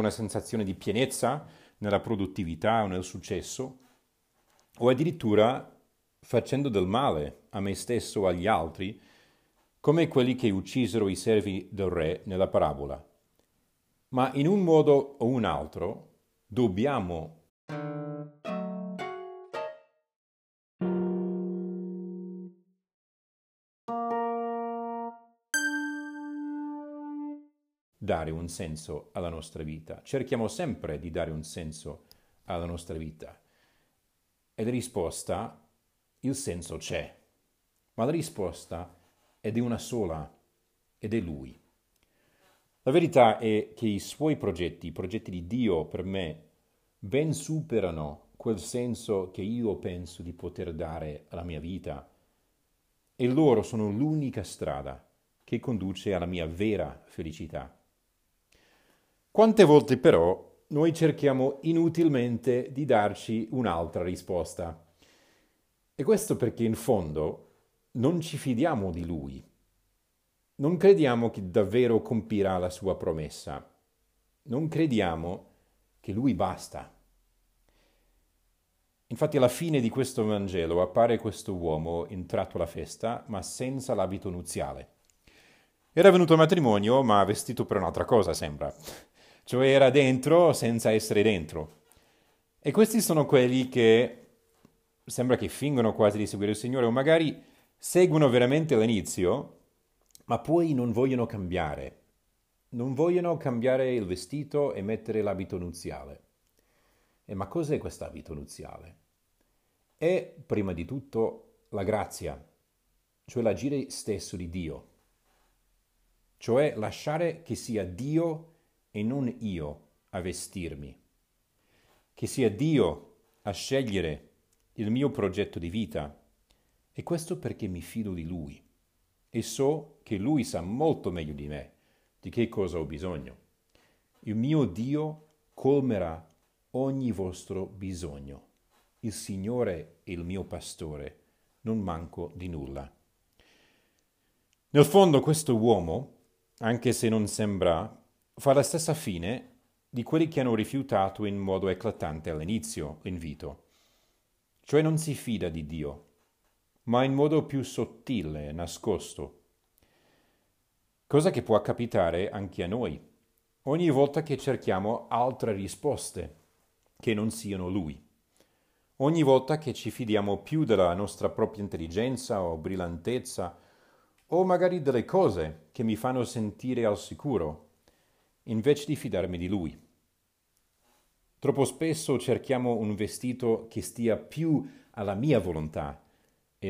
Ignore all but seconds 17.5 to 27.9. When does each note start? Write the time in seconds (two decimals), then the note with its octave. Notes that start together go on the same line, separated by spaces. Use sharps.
17.69 D3 D#3
18.45 F#3 A3 D#5 E5
18.99 F#4 G#4 F5 F#5
19.54 A#4 C#5 D#5 E5 A5
20.81 F#3 F4 G4 A#4 B4 D#5
23.88 A#3
24.10 A#4
25.54 D4 G6